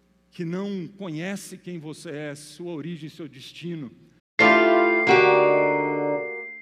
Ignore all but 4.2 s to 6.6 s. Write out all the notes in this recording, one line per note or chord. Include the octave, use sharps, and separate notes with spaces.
A3 D4 E4 F4 G4 B4 C7
D3 A#3 D#4 F#4 G4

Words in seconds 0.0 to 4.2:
que não conhece quem você é, sua origem, seu destino,